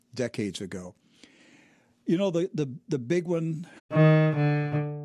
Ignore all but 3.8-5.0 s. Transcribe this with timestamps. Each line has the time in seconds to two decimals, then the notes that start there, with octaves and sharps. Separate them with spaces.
3.92 D#3
4.35 D3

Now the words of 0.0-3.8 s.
decades ago. You know the the the big one